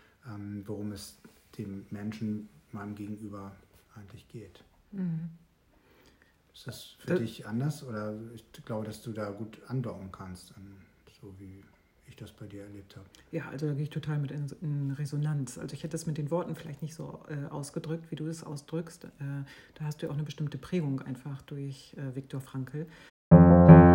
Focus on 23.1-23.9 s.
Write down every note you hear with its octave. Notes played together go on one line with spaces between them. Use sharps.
F2
F3
F2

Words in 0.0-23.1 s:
ähm, worum es dem Menschen, meinem Gegenüber eigentlich geht. Mhm. Ist das für das, dich anders oder ich glaube, dass du da gut andocken kannst, so wie ich das bei dir erlebt habe. Ja, also da gehe ich total mit in, Resonanz. Also ich hätte das mit den Worten vielleicht nicht so äh, ausgedrückt, wie du das ausdrückst. Äh, da hast du ja auch eine bestimmte Prägung einfach durch äh, Viktor Frankl.